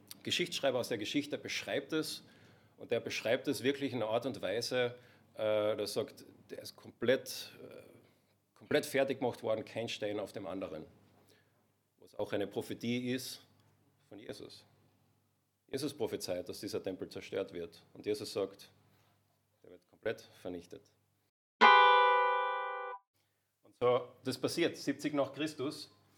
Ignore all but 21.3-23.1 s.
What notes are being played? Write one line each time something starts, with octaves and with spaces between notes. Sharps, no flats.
G4 G#4 B4 C5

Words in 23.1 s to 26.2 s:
Und so, das passiert 70 nach Christus.